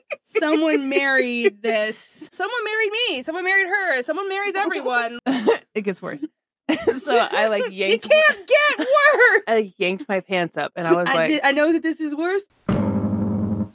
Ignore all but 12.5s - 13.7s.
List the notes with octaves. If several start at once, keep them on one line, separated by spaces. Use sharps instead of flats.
F1 D#2 G#2 G3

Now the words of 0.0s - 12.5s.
Someone married this. Someone married me. Someone married her. Someone marries everyone. it gets worse. so I like it You can't get worse. I yanked my pants up, and I was like, I, know that this is worse,